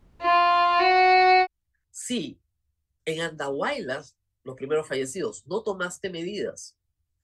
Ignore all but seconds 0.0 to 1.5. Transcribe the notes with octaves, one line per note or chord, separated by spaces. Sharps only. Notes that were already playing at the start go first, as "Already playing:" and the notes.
F4
F#4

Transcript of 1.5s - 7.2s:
Si en Andahuaylas, los primeros fallecidos, no tomaste medidas,